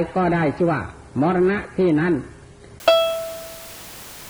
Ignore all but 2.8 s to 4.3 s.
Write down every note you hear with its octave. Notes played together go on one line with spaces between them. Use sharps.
E5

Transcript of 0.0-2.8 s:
ก็ได้ชื่อว่ามรณะที่นั้น